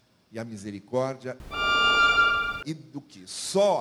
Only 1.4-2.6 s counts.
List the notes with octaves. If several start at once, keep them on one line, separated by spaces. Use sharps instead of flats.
D6 F6